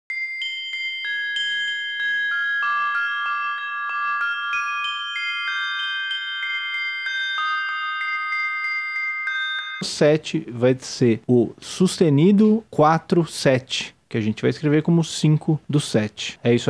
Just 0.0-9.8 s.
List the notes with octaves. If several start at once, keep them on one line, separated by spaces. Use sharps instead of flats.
C7
G7
C7
G#6
G7
G7
G#6
F6
D6
F6
D6
G#6
D6
F6
D#7
G7
C7
G6
G7
G7
C7
C7
G6
D#6
D#6
C7
C7
C7
C7
G6
G6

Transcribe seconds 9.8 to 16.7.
7 vai ser o sustenido 4, 7 que a gente vai escrever como 5 do 7. É isso